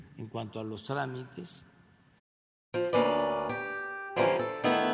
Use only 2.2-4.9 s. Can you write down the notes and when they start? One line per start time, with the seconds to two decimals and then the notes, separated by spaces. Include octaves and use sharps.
2.74 F3
2.93 D2 A#3 C#4 D4 B4 D5
3.49 G4
4.16 D3 E3 F3 G3 A#3 C#4
4.39 A4
4.64 D#3 E3 A3 B3 E4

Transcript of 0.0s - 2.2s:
en cuanto a los trámites